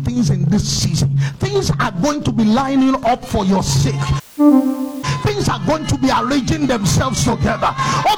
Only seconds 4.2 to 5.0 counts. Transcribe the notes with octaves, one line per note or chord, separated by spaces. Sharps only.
D4
C4